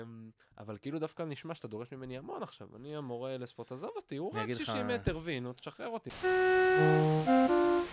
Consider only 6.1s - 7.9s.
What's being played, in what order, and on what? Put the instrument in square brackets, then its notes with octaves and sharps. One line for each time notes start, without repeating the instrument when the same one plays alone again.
[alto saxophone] F#4
[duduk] D#3
[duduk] C4 [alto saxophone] F5
[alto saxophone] D4 [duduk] F4